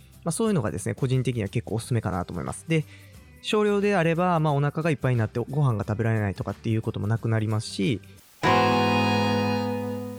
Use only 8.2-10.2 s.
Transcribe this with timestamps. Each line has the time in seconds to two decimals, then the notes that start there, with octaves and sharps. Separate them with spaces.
8.43 G#2 E3 B3 F#4 C5 G#5 A#5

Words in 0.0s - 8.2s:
まあ、そういうのがですね、個人的には結構おすすめかなと思います。で、少量であれば、まあ、お腹がいっぱいになってご飯が食べられないとかっていうこともなくなりますし、